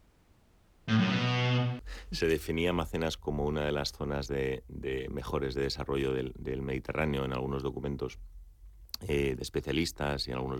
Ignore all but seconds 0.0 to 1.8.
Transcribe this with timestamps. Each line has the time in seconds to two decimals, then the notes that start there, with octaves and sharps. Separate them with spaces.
0.88 A2
0.99 F#2
1.10 B2